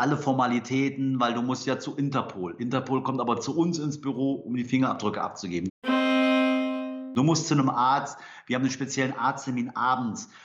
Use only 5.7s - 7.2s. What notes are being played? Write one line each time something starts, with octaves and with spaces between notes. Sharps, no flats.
C4 D#5